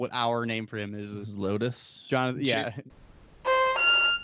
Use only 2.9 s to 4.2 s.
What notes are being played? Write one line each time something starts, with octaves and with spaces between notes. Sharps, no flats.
C5
F6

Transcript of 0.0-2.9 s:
what our name for him is. This Is is Lotus. Jonathan? Yeah,